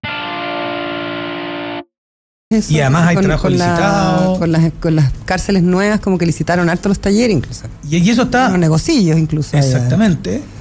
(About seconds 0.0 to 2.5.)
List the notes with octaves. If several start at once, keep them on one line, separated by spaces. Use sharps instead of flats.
D4 F4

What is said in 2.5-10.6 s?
Eso, Y además hay trabajo licitado. con, las, con las cárceles nuevas como que licitaron harto los talleres incluso. y, y eso está Los negocios incluso. allá. exactamente